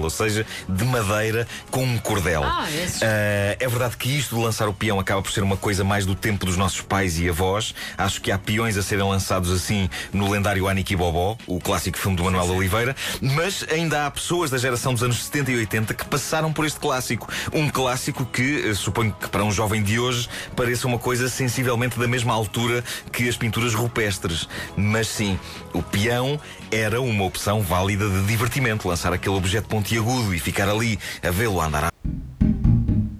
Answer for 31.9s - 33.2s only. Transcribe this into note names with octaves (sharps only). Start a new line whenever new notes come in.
C3
C3
A#2
G#2